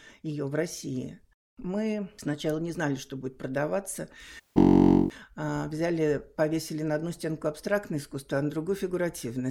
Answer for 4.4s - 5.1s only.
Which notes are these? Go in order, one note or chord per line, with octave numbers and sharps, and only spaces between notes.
F#1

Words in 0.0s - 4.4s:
ее в России. Мы сначала не знали, что будет продаваться.